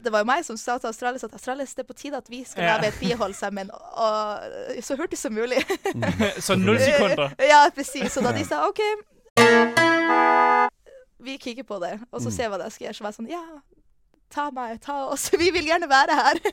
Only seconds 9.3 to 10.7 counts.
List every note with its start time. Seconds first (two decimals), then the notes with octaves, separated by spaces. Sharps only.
9.37 A#3 E4 A4
9.77 E4 E5
10.09 B3 G#4 A5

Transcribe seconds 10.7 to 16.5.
vi kikker på det, og så Mm. ser vi hva det skal gjøre, så var jeg sånn Ja, ta meg, ta oss. Vi vil gjerne være her.